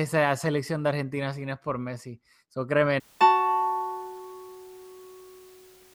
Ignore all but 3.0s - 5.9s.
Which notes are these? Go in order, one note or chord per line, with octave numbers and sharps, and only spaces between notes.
F#4 A5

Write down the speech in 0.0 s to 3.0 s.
esa selección de Argentina si no es por Messi. Eso créeme,